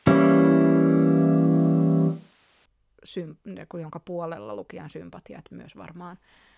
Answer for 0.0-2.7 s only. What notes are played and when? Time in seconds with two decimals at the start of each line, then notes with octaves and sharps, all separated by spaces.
0.07 E3 G3 A#3 C#4 E4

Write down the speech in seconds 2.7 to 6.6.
symp- jonka puolella lukijan sympatiat myös varmaan